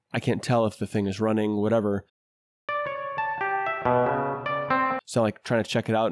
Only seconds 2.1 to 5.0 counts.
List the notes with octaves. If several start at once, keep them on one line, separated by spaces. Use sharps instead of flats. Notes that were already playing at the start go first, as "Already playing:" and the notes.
D5
C#5
A5
G4
E5
B2
C#3
D5
C4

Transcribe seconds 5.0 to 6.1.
So I'm like trying to check it out.